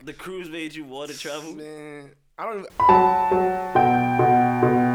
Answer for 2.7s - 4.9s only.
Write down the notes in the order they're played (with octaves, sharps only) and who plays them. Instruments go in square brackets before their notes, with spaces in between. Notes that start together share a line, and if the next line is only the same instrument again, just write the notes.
[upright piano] B5
F#3 A5
F#3
B2 G5
B2
B2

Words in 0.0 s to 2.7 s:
the cruise made you want to travel. Man, I don't.